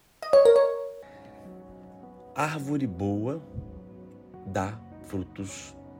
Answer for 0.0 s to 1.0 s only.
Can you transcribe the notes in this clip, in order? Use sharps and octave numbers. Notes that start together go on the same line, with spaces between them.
D#5
C#5
A#4
C#5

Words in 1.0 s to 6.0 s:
Árvore boa dá frutos